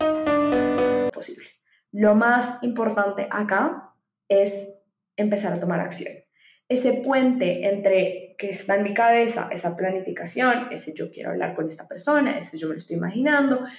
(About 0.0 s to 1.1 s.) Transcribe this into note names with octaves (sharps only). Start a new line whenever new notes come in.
D#4
D4
B3
B3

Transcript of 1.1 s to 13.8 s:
posible. Lo más importante acá es empezar a tomar acción. Ese puente entre que está en mi cabeza, esa planificación, ese yo quiero hablar con esta persona, ese yo me lo estoy imaginando,